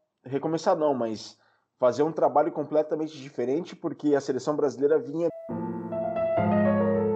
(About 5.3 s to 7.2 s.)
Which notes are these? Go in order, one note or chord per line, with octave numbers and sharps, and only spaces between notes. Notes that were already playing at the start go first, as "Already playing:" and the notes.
Already playing: E5
A2 F3 A#3
E5
F5
E5
G#2 F3 G#3 F5
D#5
C#5
A#4
A4